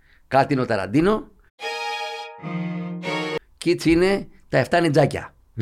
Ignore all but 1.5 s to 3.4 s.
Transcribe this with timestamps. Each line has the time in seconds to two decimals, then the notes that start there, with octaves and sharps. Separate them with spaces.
1.61 A#4 D#5 G#5
2.40 D#3 F3
3.04 D#3 F3 F#4 A4 A#4 C#5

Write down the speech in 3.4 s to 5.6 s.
κίτς είναι τα 7 νιτζάκια.